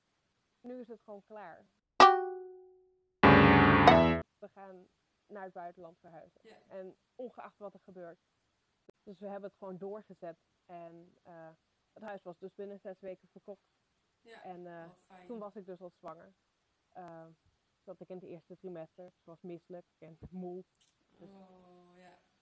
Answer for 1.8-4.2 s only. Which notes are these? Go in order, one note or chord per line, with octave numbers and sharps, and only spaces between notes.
F#4 G4
D2 G2 C#3
E2 E5 F#5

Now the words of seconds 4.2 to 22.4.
We gaan naar het buitenland verhuizen. ja. En ongeacht wat er gebeurt. Dus we hebben het gewoon doorgezet. En eh, het huis was dus binnen zes weken verkocht. ja. En eh, toen was ik dus al zwanger. Eh, zat ik in het eerste trimester. Dus ik was misselijk en moe. Oh, ja.